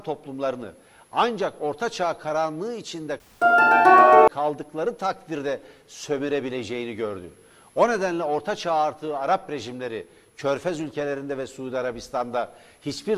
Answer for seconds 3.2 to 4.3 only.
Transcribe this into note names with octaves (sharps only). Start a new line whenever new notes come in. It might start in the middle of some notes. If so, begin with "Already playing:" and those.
F5
A5
G5
F#4
D#5
A4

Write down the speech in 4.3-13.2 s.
kaldıkları takdirde sömürebileceğini gördü. O nedenle Orta Çağ artığı Arap rejimleri Körfez ülkelerinde ve Suudi Arabistan'da hiçbir